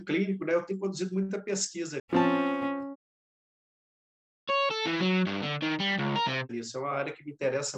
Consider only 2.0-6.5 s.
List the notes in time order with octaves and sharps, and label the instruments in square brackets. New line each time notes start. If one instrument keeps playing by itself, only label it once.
[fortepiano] F3 C4 A5 [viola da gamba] C#4
[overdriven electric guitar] C#5
A4
E3
F#3
G2
D3
D#3
G3
C#2
A#4
C3